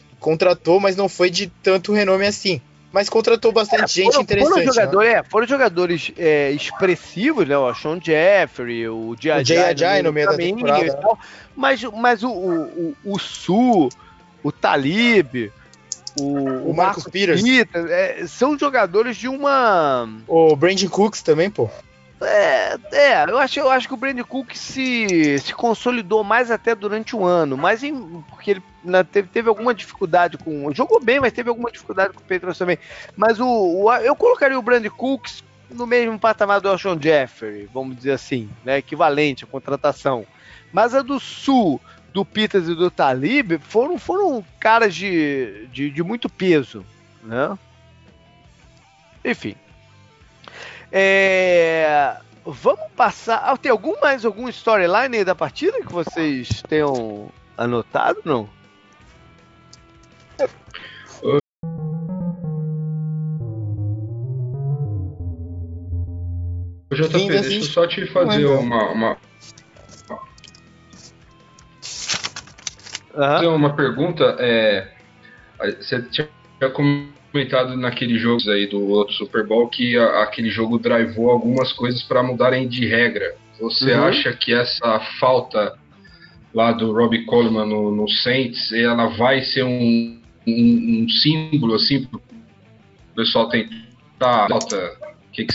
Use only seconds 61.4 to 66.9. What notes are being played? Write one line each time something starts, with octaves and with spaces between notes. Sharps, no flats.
E3
D#3
E3
F#3
F3
D#3
A#2
A2
G#2
G#2
A2
A#2
C3
B2
C#3
D3
G#2
F#2
F2
E2
F2
E2
F2
F2
F2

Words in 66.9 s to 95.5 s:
JP, Sim, deixa eu só te fazer uma, uma... fazer uma pergunta. É, você tinha comentado naquele jogo aí do outro Super Bowl que a, aquele jogo drivou algumas coisas para mudarem de regra. Você uhum. acha que essa falta lá do Robbie Coleman no, no Saints, ela vai ser um, um, um símbolo assim para o pessoal tentar. O que, que